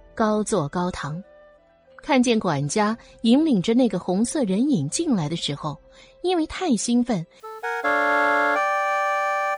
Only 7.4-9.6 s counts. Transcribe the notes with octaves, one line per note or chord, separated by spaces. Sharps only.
A4
A#4 F#5 G#5
D4 A4 C#5 F5
D5 G5